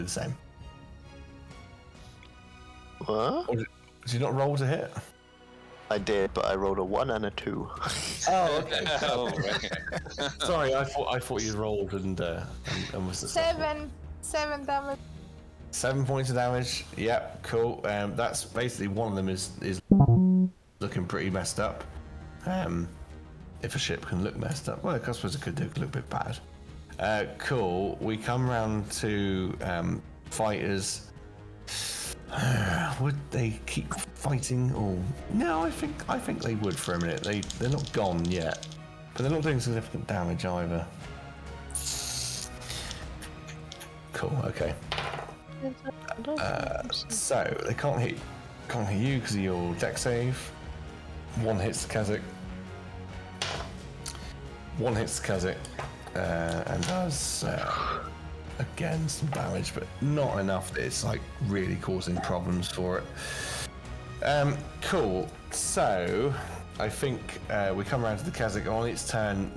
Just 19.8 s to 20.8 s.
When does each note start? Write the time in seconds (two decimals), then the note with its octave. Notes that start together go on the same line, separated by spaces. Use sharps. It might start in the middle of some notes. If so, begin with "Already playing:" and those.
19.91 G3
19.99 C#3
20.08 A#2
20.16 F#3